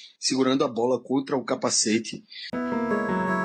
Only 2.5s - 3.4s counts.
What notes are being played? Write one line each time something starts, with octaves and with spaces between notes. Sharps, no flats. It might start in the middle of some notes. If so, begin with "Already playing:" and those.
B3 E4
A#3
G#3 C#5
F#3
F#3 E4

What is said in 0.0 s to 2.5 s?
segurando a bola contra o capacete.